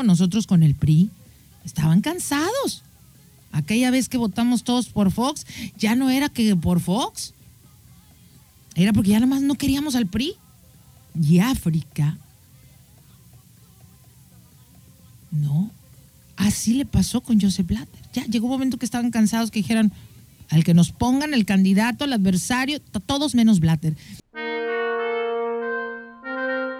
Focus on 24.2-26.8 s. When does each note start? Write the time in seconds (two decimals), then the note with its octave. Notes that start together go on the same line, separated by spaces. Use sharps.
24.36 A#3 D#4
24.68 F#4
24.99 A4
25.62 C5
26.24 C4 A#4
26.37 C5
26.48 A#4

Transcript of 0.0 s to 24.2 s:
nosotros con el PRI, estaban cansados. Aquella vez que votamos todos por Fox, ya no era que por Fox, era porque ya nada más no queríamos al PRI. Y África, no, así le pasó con Joseph Blatter. Ya llegó un momento que estaban cansados que dijeron, al que nos pongan el candidato, el adversario, todos menos Blatter